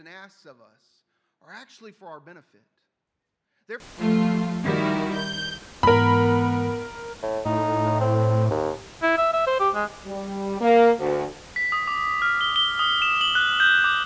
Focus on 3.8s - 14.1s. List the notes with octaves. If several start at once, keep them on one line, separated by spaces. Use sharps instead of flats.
F3 G3 A3 F4
D#3 G3 E4 F#4
G6
G#2 E3 B3 A#4 B5
A2
A2 D#4
C4
D#2
E4
E5
E5
C5
G4
G#3
G3
A#3
D2
B6
D#6
D6
F6
G7
G7
D#6
E7
F#7
F#6
G6
D6